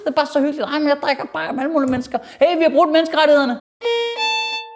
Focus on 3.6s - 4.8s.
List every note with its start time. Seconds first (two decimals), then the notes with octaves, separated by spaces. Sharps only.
3.83 A#4
4.18 A5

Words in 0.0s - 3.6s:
Det er bare så hyggeligt. Ej, men jeg drikker bajer med alle mulige mennesker. Hey, vi har brugt menneskerettighederne.